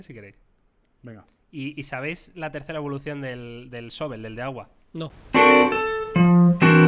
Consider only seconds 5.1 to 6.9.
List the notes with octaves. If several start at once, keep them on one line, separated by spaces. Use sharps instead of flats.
C4 D4 F#4 A4 A#4
A4
F3
E3 C4 D4 F#4 A#4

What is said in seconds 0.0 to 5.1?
si queréis. Venga, ¿Y, y sabéis la tercera evolución del, del Sobel, del de agua? No.